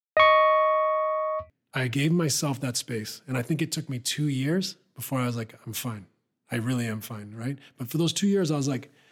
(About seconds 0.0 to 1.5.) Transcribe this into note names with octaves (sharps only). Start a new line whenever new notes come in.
D#5 C#6